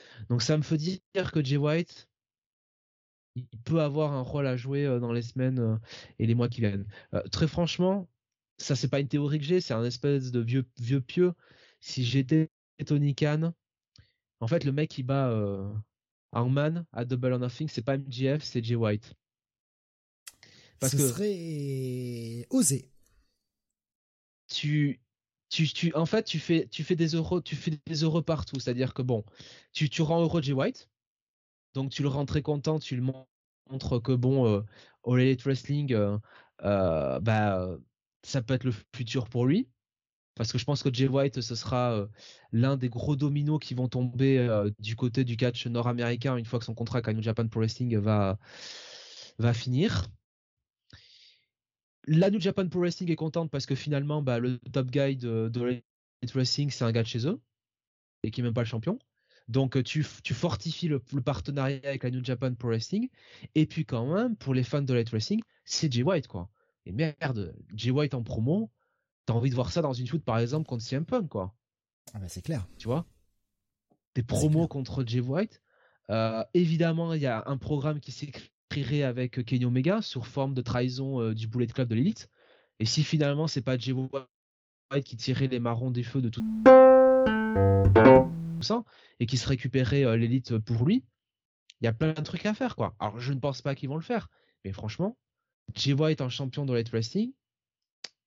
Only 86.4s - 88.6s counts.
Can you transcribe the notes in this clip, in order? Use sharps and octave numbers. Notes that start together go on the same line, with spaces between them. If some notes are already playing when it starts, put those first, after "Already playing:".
Already playing: A3
C4
A3
G2
G2
A2
C3
E3